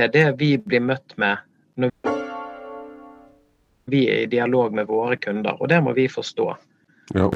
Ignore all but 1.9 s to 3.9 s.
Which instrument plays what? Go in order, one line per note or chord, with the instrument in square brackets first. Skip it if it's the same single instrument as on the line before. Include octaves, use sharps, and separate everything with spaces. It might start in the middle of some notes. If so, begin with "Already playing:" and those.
[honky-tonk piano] C4 D4 A4 C#5 F5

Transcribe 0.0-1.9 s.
er det vi blir møtt med når